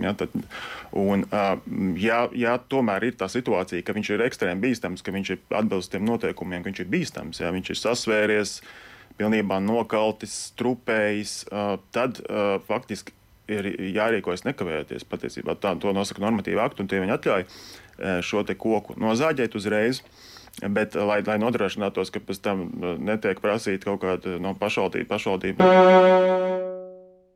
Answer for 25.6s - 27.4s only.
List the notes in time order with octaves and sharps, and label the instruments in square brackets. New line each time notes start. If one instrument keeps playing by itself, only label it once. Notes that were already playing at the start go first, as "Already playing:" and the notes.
Already playing: [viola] F#3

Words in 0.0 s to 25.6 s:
Ja, tad, un, ja, ja tomēr ir tā situācija, ka viņš ir ekstrēmi bīstams, ka viņš ir atbilst tiem noteikumiem, ka viņš ir bīstams, ja viņš ir sasvēries, pilnībā nokaltis, trupējis, tad faktiski ir jārīkojas nekavējoties. Patiesībā tā, to nosaka normatīva akta, un tie viņi atļauj šo koku nozāģēt uzreiz. Bet, lai, lai nodrošinātos, ka pēc tam uh, netiek prasīta kaut kāda no pašvaldība, pašvaldība